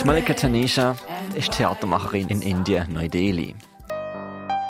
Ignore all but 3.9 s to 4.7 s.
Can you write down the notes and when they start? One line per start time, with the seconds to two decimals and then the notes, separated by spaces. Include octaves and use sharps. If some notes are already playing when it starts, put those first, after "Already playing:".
Already playing: G1 D#5
4.14 G2
4.50 G5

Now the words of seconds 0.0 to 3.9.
Malika Tanisha ist Theatermacherin in Indien, Neu-Delhi.